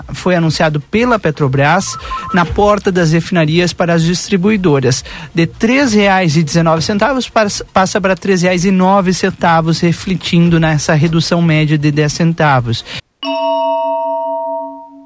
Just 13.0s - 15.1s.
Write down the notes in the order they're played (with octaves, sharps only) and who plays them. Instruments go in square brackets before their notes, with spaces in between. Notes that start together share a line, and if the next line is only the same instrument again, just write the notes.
[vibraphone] C#4 E5 A#5